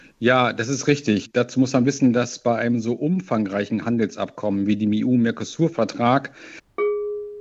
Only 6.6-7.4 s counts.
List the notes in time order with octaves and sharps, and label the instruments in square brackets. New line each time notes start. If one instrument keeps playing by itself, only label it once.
[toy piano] G#4